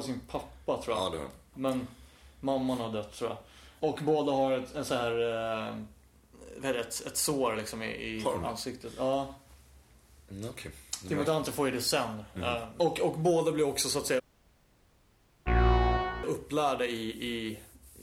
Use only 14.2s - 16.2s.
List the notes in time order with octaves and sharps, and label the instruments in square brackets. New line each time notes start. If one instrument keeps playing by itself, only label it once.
[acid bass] A#1 [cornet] F#4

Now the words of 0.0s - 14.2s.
sin pappa tror jag. Ja, det det. Men mamman har dött tror jag. Och båda har ett, en så här, eh, ett, ett sår liksom i, i Har ansiktet. Ja. Mm, Okej. Timothy Hunter får ju det sen. Eh, och, och båda blir också så att säga